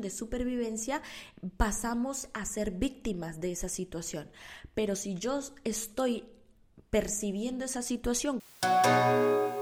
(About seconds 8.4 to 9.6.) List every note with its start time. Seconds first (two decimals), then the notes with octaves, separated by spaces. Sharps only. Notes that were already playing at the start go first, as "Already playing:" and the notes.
8.63 F#3
8.84 B2 D#4 G#4 C#5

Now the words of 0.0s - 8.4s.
de supervivencia, pasamos a ser víctimas de esa situación. Pero si yo estoy percibiendo esa situación